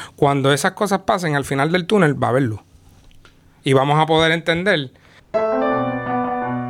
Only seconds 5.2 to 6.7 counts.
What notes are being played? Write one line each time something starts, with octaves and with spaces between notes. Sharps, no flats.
A3 E5
C4
D5
B2
B3
B3
B3
B2